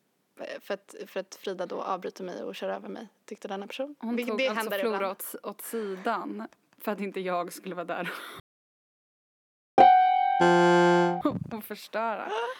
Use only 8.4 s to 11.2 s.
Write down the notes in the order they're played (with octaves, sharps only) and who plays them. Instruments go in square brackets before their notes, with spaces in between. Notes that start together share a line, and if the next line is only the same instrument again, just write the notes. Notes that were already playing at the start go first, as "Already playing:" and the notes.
[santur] F#5 G5
[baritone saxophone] F3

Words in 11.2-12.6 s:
och förstöra.